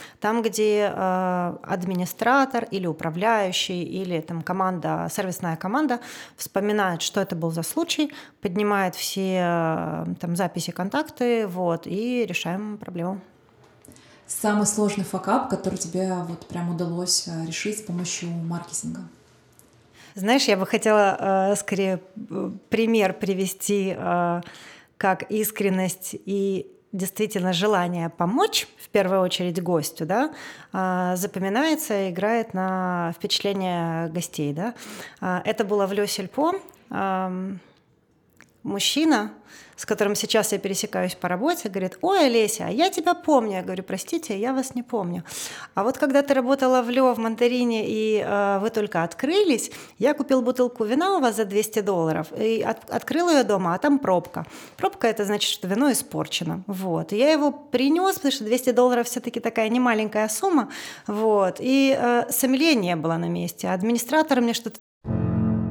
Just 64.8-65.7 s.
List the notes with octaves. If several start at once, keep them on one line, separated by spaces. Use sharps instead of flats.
F1 A2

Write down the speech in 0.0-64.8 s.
там, где администратор или управляющий, или там команда, сервисная команда вспоминает, что это был за случай, поднимает все э, там записи, контакты, вот, и решаем проблему. Самый сложный факап, который тебе вот прям удалось э, решить с помощью маркетинга? Знаешь, я бы хотела э, скорее э, пример привести, э, как искренность и действительно желание помочь, в первую очередь гостю, да, а, запоминается и играет на впечатление гостей. Да. А, это было в Ле Сельпо. Мужчина с которым сейчас я пересекаюсь по работе, говорит, ой, Олеся, а я тебя помню. Я говорю, простите, я вас не помню. А вот когда ты работала в Лё в Мандарине, и э, вы только открылись, я купил бутылку вина у вас за 200 долларов, и от, открыл ее дома, а там пробка. Пробка– это значит, что вино испорчено. Вот. И я его принес, потому что 200 долларов все-таки такая немаленькая сумма. Вот. И э, сомелье не было на месте. Администратор мне что-то